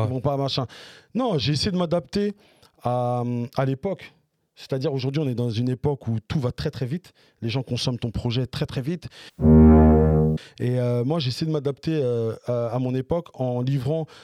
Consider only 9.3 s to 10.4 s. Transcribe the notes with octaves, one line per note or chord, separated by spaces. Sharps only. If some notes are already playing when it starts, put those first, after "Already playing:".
D#2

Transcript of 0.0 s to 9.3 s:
ils vont pas machin. Non, j'ai essayé de m'adapter à, à l'époque. C'est-à-dire aujourd'hui, on est dans une époque où tout va très très vite. Les gens consomment ton projet très très vite.